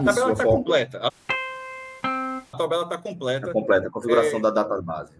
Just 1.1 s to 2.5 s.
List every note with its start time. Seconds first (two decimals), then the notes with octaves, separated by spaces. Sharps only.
1.30 C5
2.04 C4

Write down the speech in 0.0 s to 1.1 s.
tabela está completa. A